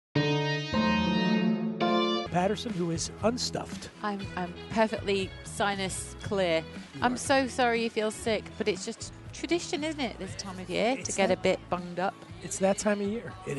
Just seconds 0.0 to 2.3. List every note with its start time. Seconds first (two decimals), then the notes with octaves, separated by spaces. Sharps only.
0.16 D3 D#4
0.73 E2 F3 F#3 A3 C5 A#5
1.07 E3
1.81 A3 F4 C5 D5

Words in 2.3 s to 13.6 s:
Patterson, who is unstuffed. I'm, I'm perfectly sinus clear. I'm so sorry you feel sick, but it's just tradition, isn't it, this time of year It's to get that- a bit bunged up? It's that time of year. It